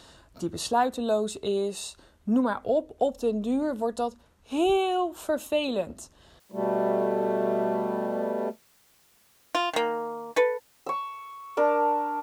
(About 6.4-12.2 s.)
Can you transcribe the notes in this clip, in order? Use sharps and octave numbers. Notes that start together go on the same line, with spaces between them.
B2 G3 A3
F4
D#3 A#3
A4 B4
C#6 E6
D4 A#4 A5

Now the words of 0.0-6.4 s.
die besluiteloos is. Noem maar op, op den duur wordt dat heel vervelend.